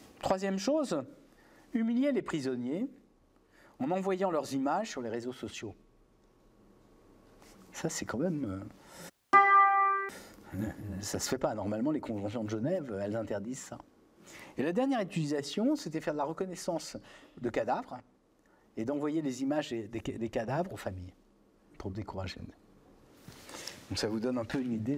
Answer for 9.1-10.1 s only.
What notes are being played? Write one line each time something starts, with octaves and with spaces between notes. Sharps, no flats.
G4